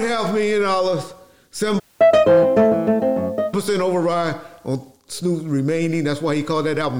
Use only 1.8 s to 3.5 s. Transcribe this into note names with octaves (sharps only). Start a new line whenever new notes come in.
E5
D#5
E3 C5
C4
A3
E3
A3
C4
F#2
D#5